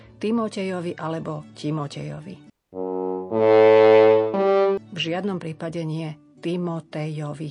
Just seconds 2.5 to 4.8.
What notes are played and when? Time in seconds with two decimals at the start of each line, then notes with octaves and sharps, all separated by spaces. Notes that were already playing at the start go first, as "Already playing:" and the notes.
2.74 F#2
3.32 A2
4.34 G3